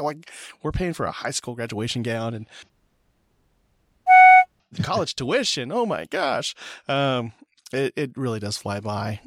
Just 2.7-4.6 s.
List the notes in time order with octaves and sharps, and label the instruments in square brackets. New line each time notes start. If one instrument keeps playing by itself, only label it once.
[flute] F#5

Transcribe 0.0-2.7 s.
Like we're paying for a high school graduation gown and